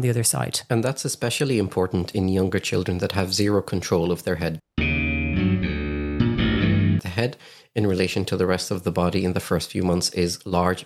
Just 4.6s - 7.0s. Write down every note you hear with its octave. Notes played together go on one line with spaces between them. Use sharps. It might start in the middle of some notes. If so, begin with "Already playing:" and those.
D#2 C#3
G2 F#3
D2
A#2
A1 D2 G2
G2 E3 A3